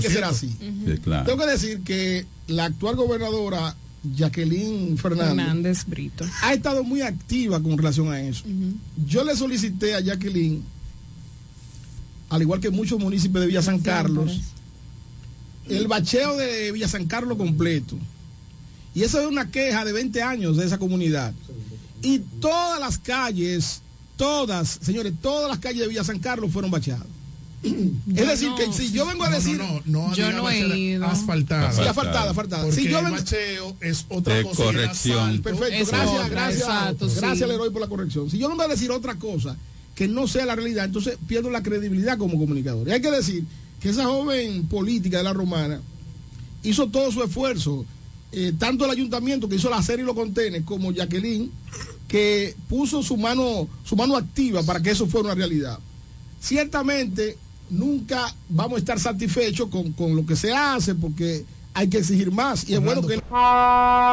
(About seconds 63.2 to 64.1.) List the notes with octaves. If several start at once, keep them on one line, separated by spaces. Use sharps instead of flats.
B3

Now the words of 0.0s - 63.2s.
que ser así. Sí, claro. Tengo que decir que la actual gobernadora Jacqueline Fernández, Fernández Brito. ha estado muy activa con relación a eso. Yo le solicité a Jacqueline, al igual que muchos municipios de Villa San Carlos, el bacheo de Villa San Carlos completo. Y eso es una queja de 20 años de esa comunidad. Y todas las calles, todas, señores, todas las calles de Villa San Carlos fueron bacheadas. Es decir, que si yo vengo a No, no, decir... no, no Yo no he ido. Asfaltada. Sí, asfaltada, asfaltada. Si yo el vengo- bacheo es otra De cosa. corrección. asfalto- Perfecto, Es gracias, otra, gracias. exacto, gracias sí. por la corrección. Si yo vengo a decir otra cosa que no sea la realidad, entonces pierdo la credibilidad como comunicador. Y hay que decir que esa joven política de la romana hizo todo su esfuerzo, eh, tanto el ayuntamiento que hizo la serie y los contenes, como Jacqueline, que puso su mano, su mano activa para que eso fuera una realidad. Ciertamente, nunca vamos a estar satisfechos con, con lo que se hace, porque hay que exigir más. Y es bueno que el